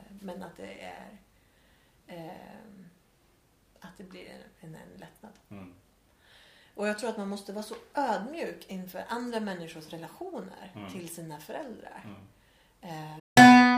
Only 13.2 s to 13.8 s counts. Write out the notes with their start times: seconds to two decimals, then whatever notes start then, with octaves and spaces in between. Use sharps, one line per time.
13.37 B3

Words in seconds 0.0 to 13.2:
men att det är eh, att det blir en, en, en lättnad. Mm. Och jag tror att man måste vara så ödmjuk inför andra människors relationer Mm. till sina föräldrar. Mm.